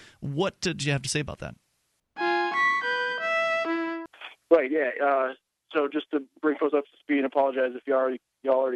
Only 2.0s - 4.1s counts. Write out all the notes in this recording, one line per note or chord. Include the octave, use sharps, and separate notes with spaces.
F4 G#5
C#6 B6
B4 G6
E5
E4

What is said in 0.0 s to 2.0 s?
What did you have to say about that?